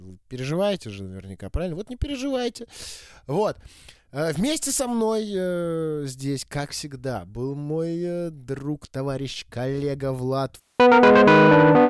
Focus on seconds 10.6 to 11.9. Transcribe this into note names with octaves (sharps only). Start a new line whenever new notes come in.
B3 B4
A#4
G#3 B4
C5
D#3 B4
D4
B3